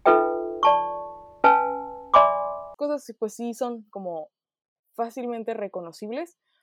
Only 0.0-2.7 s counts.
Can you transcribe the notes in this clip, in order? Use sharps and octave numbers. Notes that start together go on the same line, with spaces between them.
D#4 F4 A4 B4 E5 G5
D5 A5 C#6
C#4 B4 F5 G#5 A5 E6
D5 E5 G#5 B5 C6 D6